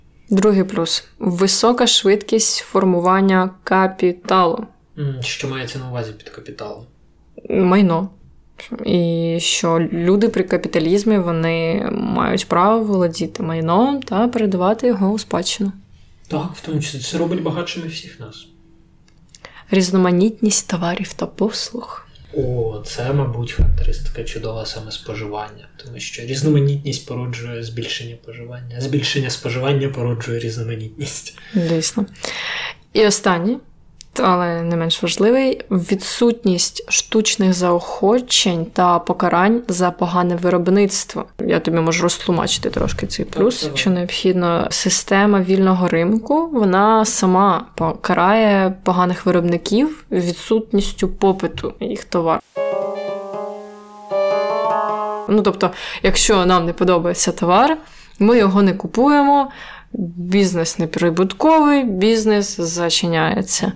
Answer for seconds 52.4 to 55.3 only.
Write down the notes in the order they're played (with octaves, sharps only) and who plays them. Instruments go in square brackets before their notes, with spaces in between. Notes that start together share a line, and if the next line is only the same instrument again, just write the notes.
[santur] G#3 [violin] C#5
[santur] G3
G#3
[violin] D5
[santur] G3
G#3
[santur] G3 [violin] D5
[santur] G#3
A3
A3
G#3
G#3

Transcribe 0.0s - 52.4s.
Другий плюс висока швидкість формування капіталу. Що мається на увазі під капіталом? Майно. І що люди при капіталізмі вони мають право володіти майном та передавати його у спадщину. Так, в тому числі це робить багатшими всіх нас. Різноманітність товарів та послуг. О, це, мабуть, характеристика чудова саме споживання, тому що різноманітність породжує збільшення споживання, збільшення споживання породжує різноманітність. Дійсно. І останнє але не менш важливий відсутність штучних заохочень та покарань за погане виробництво. Я тобі можу розтлумачити трошки цей плюс, так, якщо необхідно. Система вільного ринку вона сама покарає поганих виробників відсутністю попиту їх товару.